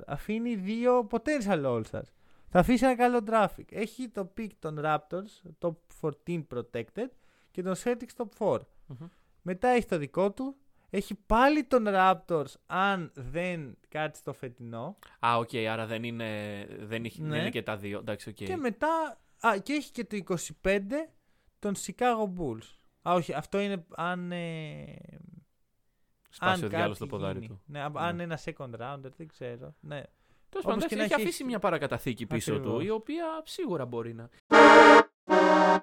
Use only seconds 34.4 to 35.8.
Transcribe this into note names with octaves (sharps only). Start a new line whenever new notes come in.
A3 D4 D#4 G#4 A#4
F#3 G3 D#4